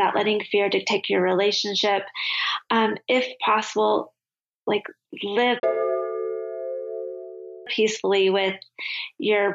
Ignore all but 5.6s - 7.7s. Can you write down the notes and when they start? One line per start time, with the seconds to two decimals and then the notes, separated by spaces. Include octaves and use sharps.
5.63 F#4 A4 C5 E5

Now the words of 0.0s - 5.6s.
not letting fear dictate your relationship. Um, if possible, like live